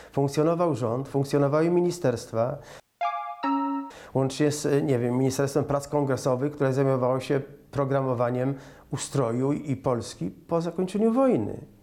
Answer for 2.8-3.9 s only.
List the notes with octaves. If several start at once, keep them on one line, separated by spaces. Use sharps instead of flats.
F5 G#5 D6
C#4 A#5 E6